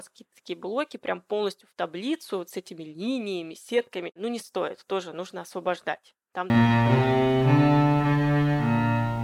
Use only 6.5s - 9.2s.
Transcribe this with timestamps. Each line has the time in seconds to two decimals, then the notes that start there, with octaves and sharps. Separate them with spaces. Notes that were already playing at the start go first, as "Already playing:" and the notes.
Already playing: A#2
6.89 C3
7.46 D3
8.03 D3
8.60 A#2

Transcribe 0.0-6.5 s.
вас какие-то такие блоки, прям полностью в таблицу вот с этими линиями, сетками, ну, не стоит, тоже нужно освобождать. Там